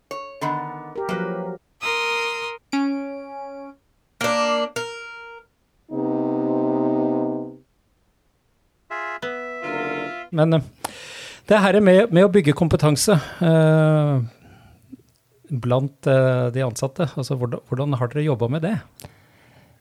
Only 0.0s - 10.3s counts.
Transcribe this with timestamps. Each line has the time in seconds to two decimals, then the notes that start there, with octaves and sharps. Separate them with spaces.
0.11 C#5
0.41 D3 D#3 B3
0.96 G4 A#4
1.09 F3 F#3 A#3 B4
1.80 A#4 C6 D#6 E6
2.72 C#4 D7
4.21 A#3 D4
4.76 A#4
5.92 C3 B3 D#4
8.90 F4 G#4 E5
9.22 B3 E5
9.62 F#1 D3 F4 A#4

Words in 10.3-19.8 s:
Men det her med, med å bygge kompetanse eh, blant de ansatte, altså hvordan, hvordan har dere jobba med det?